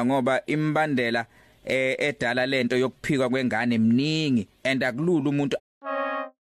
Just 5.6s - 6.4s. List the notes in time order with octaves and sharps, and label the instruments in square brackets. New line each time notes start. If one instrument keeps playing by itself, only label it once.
[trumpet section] C4 C#4 C#5 D#5